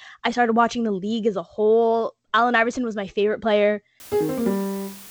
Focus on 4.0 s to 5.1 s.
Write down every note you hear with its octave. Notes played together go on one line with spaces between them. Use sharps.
G#4
D#3
C4
A#3
G3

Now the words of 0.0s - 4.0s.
I started watching the league as a whole. Allen Iverson was my favorite player.